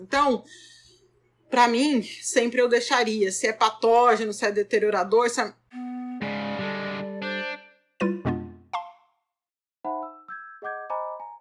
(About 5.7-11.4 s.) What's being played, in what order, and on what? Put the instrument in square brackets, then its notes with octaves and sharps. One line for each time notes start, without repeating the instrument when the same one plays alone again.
[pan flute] B3
[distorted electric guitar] G#2 C#3 [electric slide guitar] G#3 [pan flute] D5
[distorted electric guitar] D3 G#3 [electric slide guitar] G3 A4
[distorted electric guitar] D4 [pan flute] C5
[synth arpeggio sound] G3 E4 F4 B4 A6 D#7
F2 B2 G#3 B3 D4 F4
F5 A5 C6
[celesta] D#4 C5 E5 F#5 A5 B5
E6
E6 G6 G#6
G#4 D#5 F#5 D6 G6 G#6
C5 D#5 G#5 A#5 B5 D6
G#5 A#5